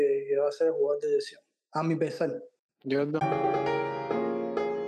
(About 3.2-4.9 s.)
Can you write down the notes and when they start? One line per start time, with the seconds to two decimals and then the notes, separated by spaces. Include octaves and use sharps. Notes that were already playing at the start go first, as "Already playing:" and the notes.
3.21 C#3 E3 G3 C#4 G5
3.32 G#4
3.44 G4
3.54 G#4
3.66 A#4
4.11 F3 A#3 C#4 G#4
4.57 G#4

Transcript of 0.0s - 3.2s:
que, va a ser el jugador de decisión, a mi pesar.